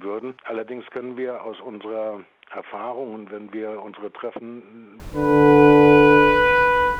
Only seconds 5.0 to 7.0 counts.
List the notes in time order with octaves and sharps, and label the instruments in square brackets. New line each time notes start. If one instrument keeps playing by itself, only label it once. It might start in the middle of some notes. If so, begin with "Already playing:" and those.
[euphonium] D3 [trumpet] B4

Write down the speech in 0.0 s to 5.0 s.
würden. Allerdings können wir aus unserer Erfahrungen, wenn wir unsere Treffen,